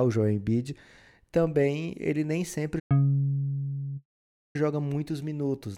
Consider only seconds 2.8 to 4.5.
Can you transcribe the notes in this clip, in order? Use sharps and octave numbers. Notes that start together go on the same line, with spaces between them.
C#3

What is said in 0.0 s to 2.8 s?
o Joel Embiid, também ele nem sempre